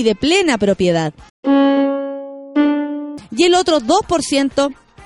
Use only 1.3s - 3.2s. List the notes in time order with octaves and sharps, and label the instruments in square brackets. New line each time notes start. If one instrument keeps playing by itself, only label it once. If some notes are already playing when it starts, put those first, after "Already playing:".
[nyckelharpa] C#4
D4